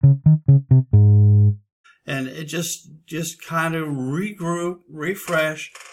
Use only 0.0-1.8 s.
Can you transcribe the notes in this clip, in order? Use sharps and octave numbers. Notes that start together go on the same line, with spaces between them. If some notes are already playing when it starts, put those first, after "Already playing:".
C#3
D#3
C#3
C3
G#2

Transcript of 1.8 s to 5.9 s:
And it just, just kind of regroup, refresh,